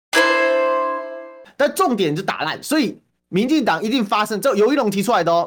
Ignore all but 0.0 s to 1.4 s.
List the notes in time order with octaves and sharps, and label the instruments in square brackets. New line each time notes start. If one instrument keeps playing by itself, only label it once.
[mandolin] D4 E4 B4 C5